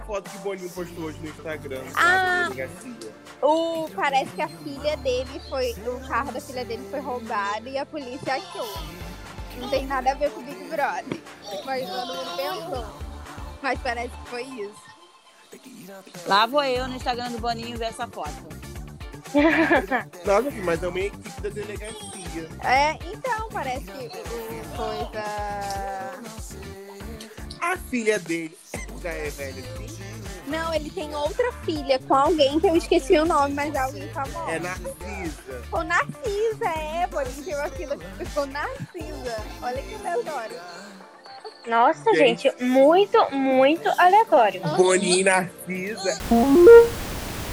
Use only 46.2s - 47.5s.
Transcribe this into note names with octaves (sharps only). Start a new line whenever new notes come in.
A#3
C#4
F4
A#4